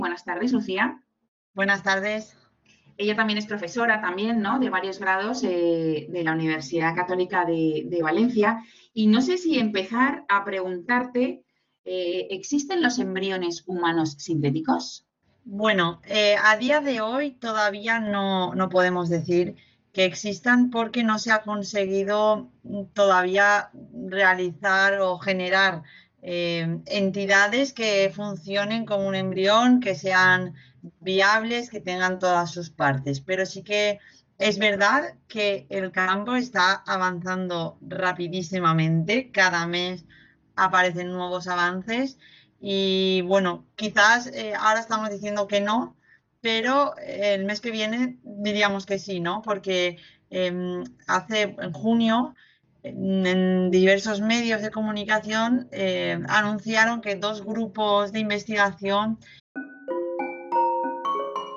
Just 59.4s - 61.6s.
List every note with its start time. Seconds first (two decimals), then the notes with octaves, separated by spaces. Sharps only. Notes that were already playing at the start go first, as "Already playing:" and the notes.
59.56 C#4
59.88 F4 C5
60.19 C#4 G#5
60.52 F4 C5 A#5
60.83 C#4
61.05 C#6
61.15 G#4 C#5
61.36 C6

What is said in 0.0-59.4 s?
Buenas tardes, Lucía. Buenas tardes. Ella también es profesora también, ¿no? De varios grados eh, de la Universidad Católica de, de, Valencia. Y no sé si empezar a preguntarte eh, ¿existen los embriones humanos sintéticos? Bueno, eh, a día de hoy todavía no, podemos decir que existan porque no se ha conseguido todavía realizar o generar eh, entidades que funcionen como un embrión, que sean viables, que tengan todas sus partes. Pero sí que es verdad que el campo está avanzando rapidísimamente. Cada mes aparecen nuevos avances y bueno, quizás eh, ahora estamos diciendo que no, pero el mes que viene diríamos que sí, ¿no? Porque em, hace en junio en diversos medios de comunicación eh, anunciaron que dos grupos de investigación